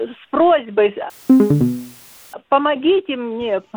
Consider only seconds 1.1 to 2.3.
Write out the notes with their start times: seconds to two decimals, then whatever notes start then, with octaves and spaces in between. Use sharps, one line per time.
1.29 C4
1.40 G#3
1.50 D3
1.61 B2